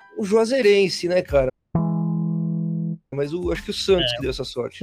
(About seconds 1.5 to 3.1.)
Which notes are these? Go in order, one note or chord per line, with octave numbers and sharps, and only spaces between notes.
E3 G#3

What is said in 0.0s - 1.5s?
o Juazeirense, né, cara?